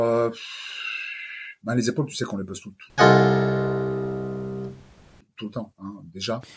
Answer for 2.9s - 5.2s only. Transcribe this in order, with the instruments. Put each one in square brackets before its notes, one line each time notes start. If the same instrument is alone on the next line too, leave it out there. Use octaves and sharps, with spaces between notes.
[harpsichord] C2 F4 A4 D#5 F#5 G#5